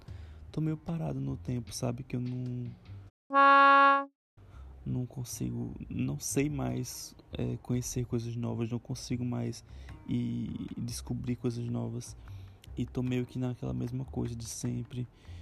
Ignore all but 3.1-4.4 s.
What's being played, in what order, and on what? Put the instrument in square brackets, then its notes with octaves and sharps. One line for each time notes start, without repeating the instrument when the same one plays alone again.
[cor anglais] C#4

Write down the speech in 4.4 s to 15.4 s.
Não consigo. Não sei mais é, conhecer coisas novas, não consigo mais e descobrir coisas novas. E tô meio que naquela mesma coisa de sempre.